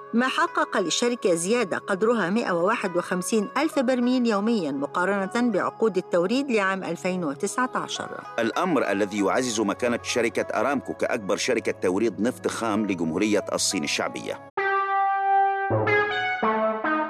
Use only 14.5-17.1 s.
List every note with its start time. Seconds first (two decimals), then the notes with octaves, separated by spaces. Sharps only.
14.57 G4
15.70 A2
15.87 G#4
16.11 F#5
16.42 A3
16.84 D#4